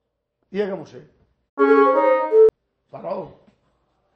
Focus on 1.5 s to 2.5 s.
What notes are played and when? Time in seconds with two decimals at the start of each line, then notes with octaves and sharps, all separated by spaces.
1.58 C#4 G#4
1.67 A4
1.76 G#4
1.85 C5
1.94 D#4 C#5
2.03 C5
2.31 A4